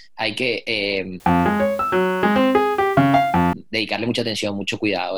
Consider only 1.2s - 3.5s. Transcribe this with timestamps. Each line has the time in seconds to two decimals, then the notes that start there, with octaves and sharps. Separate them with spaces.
1.26 F2
1.46 G#3
1.60 C#5
1.79 E6
1.92 F#3
2.23 G#3
2.36 C4
2.55 G#4
2.78 G4
2.97 C#3
3.14 F5
3.34 F2